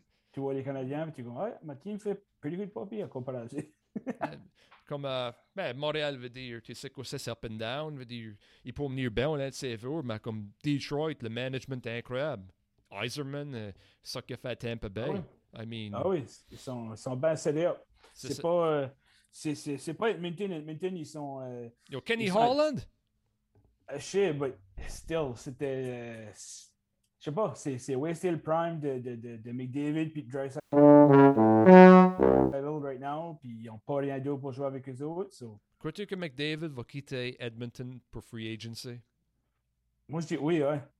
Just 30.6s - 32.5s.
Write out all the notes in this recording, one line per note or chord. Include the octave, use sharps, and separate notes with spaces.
D3
C#3
A2
F#3
C2